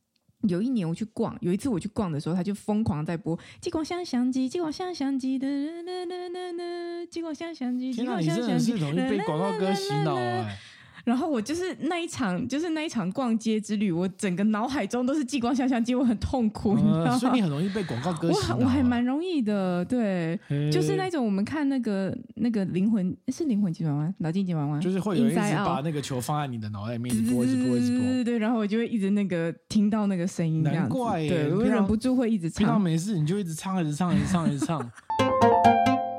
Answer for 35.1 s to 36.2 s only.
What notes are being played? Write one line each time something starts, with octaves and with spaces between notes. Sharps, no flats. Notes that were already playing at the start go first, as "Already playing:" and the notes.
Already playing: A5
C4
C6
A#3 A#5
A5
A#3 G5
C4